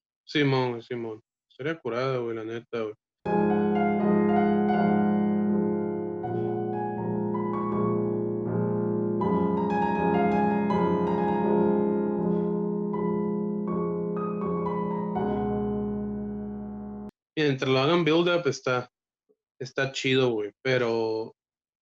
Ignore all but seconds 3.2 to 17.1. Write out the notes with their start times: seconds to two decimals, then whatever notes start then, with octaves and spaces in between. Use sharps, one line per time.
3.25 G#2 F3 G#3 G#5
3.50 F#5
3.75 F5
3.99 G#2 F3 G#3 D#5
4.29 F5
4.36 F#5
4.69 F#5
4.73 G#2 F3 G#3 F5
5.48 G#2 F3 G#3
6.23 A#2 F3 G#3 F#5
6.47 F#5
6.73 G#5
6.97 A#2 F3 G#3 A#5
7.34 B5
7.53 C#6
7.72 A#2 F3 G#3 C#6
8.45 A#2 F3 G#3
9.20 F#2 F3 G#3 B5
9.57 A#5
9.70 G#5
9.82 A#5
9.95 F#2 F3 G#3 G#5
10.14 F5
10.32 G#5
10.51 A#5
10.69 F#2 F3 G#3 B5
11.07 A#5
11.18 G#5
11.28 A#5
11.43 F#2 F3 G#3
12.18 F2 F3 G#3
12.93 F2 F3 G#3 B5
13.67 F2 F3 G#3 C#6
14.17 D#6
14.41 F2 F3 G#3 C#6
14.57 C#6
14.66 B5
14.91 A#5
15.15 C#2 B2 G#3 F#5